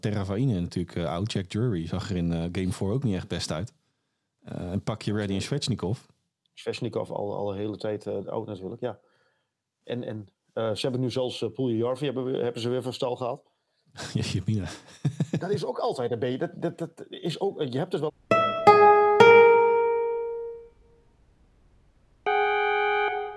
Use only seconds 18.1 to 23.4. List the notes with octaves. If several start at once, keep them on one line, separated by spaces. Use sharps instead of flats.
E5
G#4
A#4
G#4 F#5 G5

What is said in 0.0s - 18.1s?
Terravaine natuurlijk eh, oud. Jack Jury zag er in eh, Game 4 ook niet echt best uit. Eh een pakje Ready en Svechnikov. Sveshnikov al, al een hele tijd oud natuurlijk, ja. En, en ze hebben nu zelfs uh, Puljujarvi hebben, hebben ze weer van stal gehaald. Jeetje mina. Dat is ook altijd een beetje, dat, dat, dat is ook, je hebt het wel